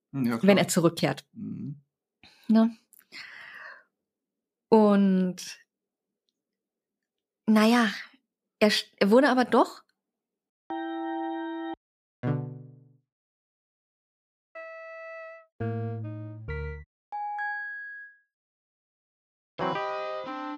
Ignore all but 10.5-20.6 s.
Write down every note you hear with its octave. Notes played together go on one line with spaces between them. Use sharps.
E4 G5 A#5
B2 D3
E5
A2 A#3
D#4
D2 A#4 B6
G#5
G#6
E3 F#3 C4 C5 B5
G4 D#5
C4 D4